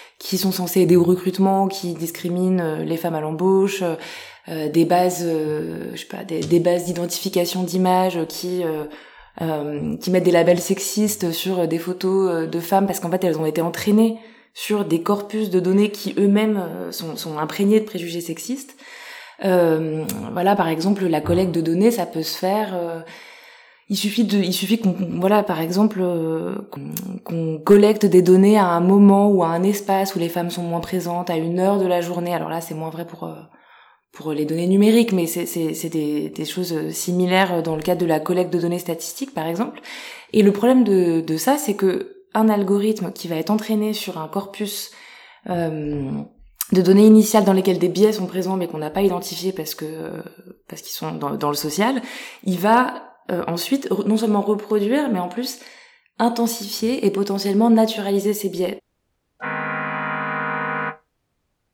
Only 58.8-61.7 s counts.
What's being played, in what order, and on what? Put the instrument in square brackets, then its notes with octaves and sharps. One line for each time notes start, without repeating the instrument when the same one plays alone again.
[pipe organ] D#3 G#3 B3 C4 A#4 B4